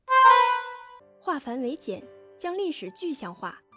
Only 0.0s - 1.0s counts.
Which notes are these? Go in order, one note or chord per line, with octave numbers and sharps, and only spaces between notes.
C5
A#4
B4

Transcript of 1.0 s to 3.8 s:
化繁为简，将历史具象化，